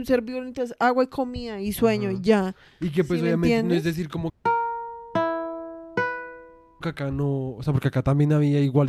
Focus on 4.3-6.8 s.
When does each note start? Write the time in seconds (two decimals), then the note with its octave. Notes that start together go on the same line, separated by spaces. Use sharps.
4.45 A#4
5.15 E4
5.97 B4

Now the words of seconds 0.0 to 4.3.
un servidor necesita es agua y comida y sueño Ajá. y ya. Y que pues ¿Sí me obviamente no es decir como